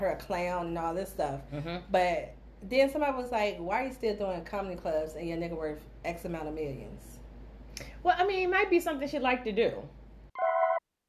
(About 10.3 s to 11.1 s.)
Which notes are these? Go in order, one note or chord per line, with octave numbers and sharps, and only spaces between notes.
E5 F#5 B5 C6